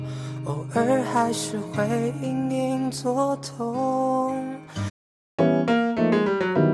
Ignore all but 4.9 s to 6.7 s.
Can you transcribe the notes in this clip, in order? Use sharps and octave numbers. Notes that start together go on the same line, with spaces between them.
E3 G3 B3 C#4 E4
A#3
F3 A3 A#3 D#4
G#3
G3
F#3
D#3 F#3 G3 B3 E4